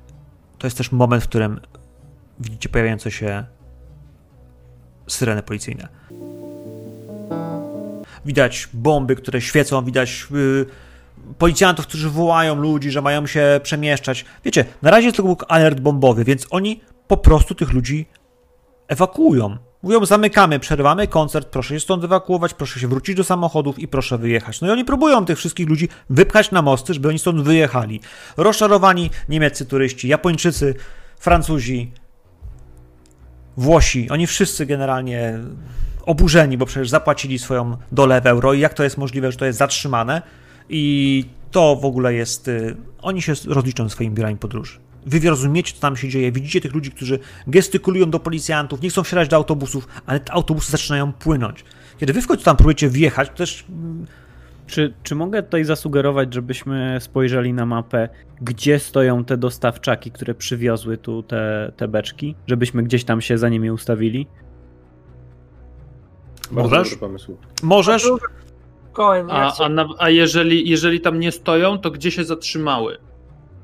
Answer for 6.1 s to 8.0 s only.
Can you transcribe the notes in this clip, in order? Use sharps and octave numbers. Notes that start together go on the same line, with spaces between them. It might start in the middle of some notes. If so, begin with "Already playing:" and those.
Already playing: A2 F3 D4
D4
D4
A2
A2
G#3
E3 D4
D4
G#3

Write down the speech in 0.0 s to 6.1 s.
To jest też moment, w którym widzicie pojawiające się syreny policyjne.